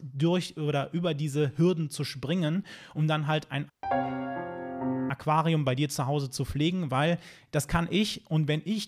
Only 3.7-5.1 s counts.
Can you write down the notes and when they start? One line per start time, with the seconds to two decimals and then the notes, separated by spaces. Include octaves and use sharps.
3.83 G5
3.91 C3 C#5 F5
4.36 F3
4.81 C3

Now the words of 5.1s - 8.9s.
Aquarium bei dir zu Hause zu pflegen, weil das kann ich. Und wenn ich